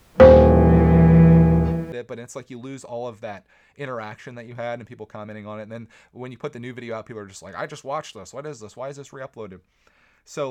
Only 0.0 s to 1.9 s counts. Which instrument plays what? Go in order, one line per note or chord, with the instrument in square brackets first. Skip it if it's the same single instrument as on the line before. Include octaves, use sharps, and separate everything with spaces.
[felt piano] D#1 [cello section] E3 [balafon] C5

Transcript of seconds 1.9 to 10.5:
it, but it's like you lose all of that interaction that you had and people commenting on it. And then when you put the new video out, people are just like, I just watched this. What is this? Why is this re-uploaded? So